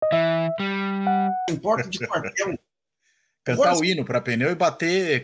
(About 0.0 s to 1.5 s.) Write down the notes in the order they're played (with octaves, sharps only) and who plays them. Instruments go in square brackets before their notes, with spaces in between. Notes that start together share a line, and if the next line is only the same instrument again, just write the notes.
[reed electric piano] D#5
[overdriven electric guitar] E3 [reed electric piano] E5
[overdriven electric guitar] G3
[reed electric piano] F#5